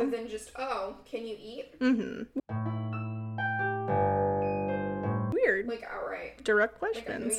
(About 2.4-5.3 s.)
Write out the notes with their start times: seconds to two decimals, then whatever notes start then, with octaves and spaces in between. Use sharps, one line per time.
2.49 A2
2.66 E4
2.93 E6
3.38 G5
3.59 G4
3.88 G1
4.42 D#7
4.68 C5
5.03 A2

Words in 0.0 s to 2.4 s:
Rather than just "Oh, can you eat?" Mm-hmm.